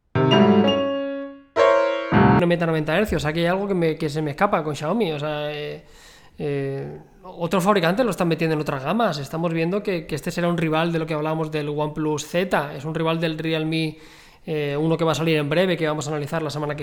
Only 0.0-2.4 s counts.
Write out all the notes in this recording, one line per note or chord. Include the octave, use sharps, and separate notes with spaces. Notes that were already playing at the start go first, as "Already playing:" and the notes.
C3 D#3
G#2 F#3 G3 A3 E4 F7
C#4 F7
E4 A#4 C5 C#5
D#1 C2 A2 C3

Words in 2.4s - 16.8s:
no meta 90 Hz, o sea, que hay algo que, me- que se me escapa con Xiaomi, o sea... eh, eh, otros fabricantes lo están metiendo en otras gamas. Estamos viendo que, que este será un rival de lo que hablábamos del OnePlus Z, es un rival del Realme eh, uno que va a salir en breve, que vamos a analizar la semana que